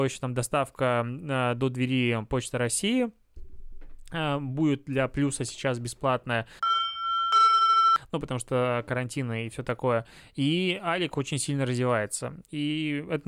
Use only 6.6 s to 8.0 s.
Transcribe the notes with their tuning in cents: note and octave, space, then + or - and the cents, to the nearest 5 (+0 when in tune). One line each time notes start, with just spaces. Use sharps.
E6 +45
E6 +30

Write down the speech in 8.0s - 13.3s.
ну, потому что карантина и все такое. И Алик очень сильно развивается. И это,